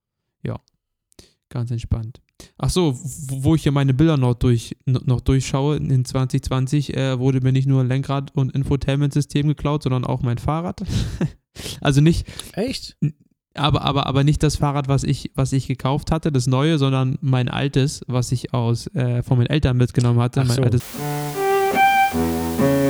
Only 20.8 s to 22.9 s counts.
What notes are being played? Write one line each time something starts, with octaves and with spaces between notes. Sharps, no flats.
D3
G4
G5
E2
C#3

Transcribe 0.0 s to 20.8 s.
ja, ganz entspannt. Ach so, wo ich hier meine Bilder noch, durch, noch durchschaue, in 2020 äh, wurde mir nicht nur Lenkrad und Infotainment-System geklaut, sondern auch mein Fahrrad. also nicht, Echt? aber, aber, aber nicht das Fahrrad, was ich, was ich gekauft hatte, das neue, sondern mein altes, was ich aus, äh, von meinen Eltern mitgenommen hatte, Ach mein so, altes